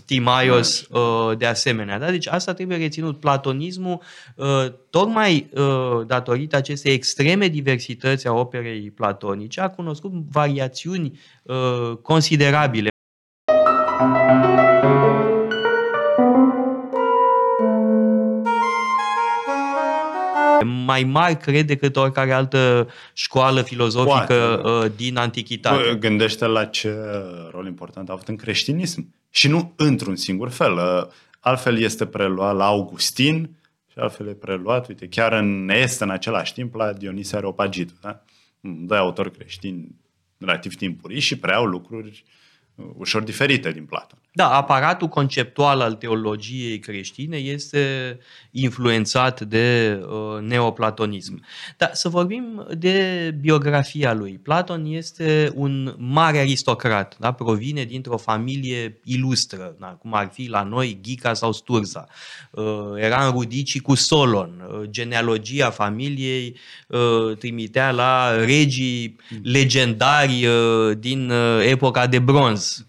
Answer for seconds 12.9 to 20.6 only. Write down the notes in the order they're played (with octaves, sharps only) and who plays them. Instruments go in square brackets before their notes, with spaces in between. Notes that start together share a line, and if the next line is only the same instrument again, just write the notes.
[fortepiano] D#5
E6
B5
C3
E5
C3
F#4
E5
C#3
A3
[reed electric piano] F#6
A#4
D5
B3
C4
[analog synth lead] A#4 [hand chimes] C5 B5
[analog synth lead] A3 [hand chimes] C5
[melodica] A#4
C6
G#5
A#4
C#4
D#4
F#4
D4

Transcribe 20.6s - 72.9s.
mai mari, cred, decât oricare altă școală filozofică Poate, da. uh, din antichitate. Gândește la ce rol important a avut în creștinism. Și nu într-un singur fel. Uh, altfel este preluat la Augustin, și altfel e preluat, uite, chiar în est, în același timp, la Dionisia Areopagitul, da? Doi autori creștini relativ timpuriși și preau lucruri uh, ușor diferite din Platon. Da, aparatul conceptual al teologiei creștine este influențat de uh, neoplatonism. Dar să vorbim de biografia lui. Platon este un mare aristocrat, da? provine dintr-o familie ilustră, da? cum ar fi la noi Ghica sau Sturza. Uh, era înrudit cu Solon. Uh, genealogia familiei uh, trimitea la regii legendari uh, din uh, epoca de bronz.